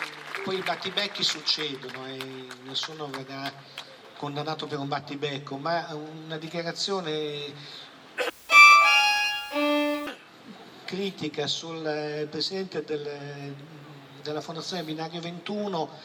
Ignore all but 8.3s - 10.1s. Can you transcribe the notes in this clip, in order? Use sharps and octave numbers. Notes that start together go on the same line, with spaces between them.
E5 D6
G#5 F6
D4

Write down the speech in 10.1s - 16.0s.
critica sul eh, presidente del, della Fondazione Binario 21